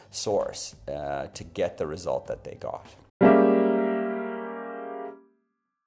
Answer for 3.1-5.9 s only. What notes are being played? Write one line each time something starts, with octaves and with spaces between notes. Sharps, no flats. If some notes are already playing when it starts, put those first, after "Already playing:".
G3 G#3 A#3 C#4 G4 E5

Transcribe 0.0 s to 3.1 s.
source uh, to get the result that they got.